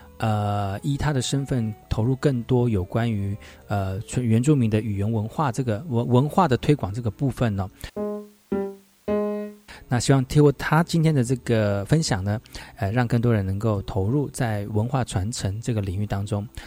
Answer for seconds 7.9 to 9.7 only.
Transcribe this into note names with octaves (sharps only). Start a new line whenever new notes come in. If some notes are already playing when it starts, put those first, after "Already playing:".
G#3
G3
G#3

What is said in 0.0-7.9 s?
呃以他的身份投入更多有关于呃原住民的语言文化这个文文化的推广这个部分呢。